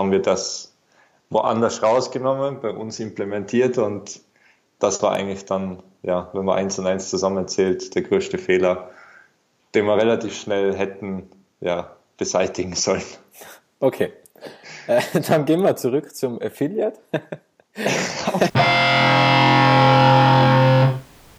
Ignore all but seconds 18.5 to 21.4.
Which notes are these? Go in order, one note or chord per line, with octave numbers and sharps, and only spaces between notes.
C3 F5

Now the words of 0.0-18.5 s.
haben wir das woanders rausgenommen, bei uns implementiert und das war eigentlich dann, ja, wenn man eins und eins zusammenzählt, der größte Fehler, den wir relativ schnell hätten ja, beseitigen sollen. Okay, äh, dann gehen wir zurück zum Affiliate. Auf